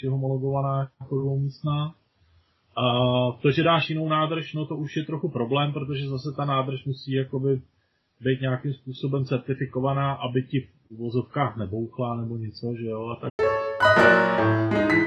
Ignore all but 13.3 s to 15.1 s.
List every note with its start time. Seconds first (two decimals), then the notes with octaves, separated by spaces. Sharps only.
13.39 A4 C#5
13.80 D#5 B5 F#6
13.96 A#2 F#3 F#4 A#4 D5 F#6
14.38 A2
14.71 G#3 D#4
14.90 E3 B6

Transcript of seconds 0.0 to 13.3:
je homologovaná jako dvoumístná. A to, že dáš jinou nádrž, no to už je trochu problém, protože zase ta nádrž musí jakoby být nějakým způsobem certifikovaná, aby ti v uvozovkách nebouchla nebo něco, že jo, a tak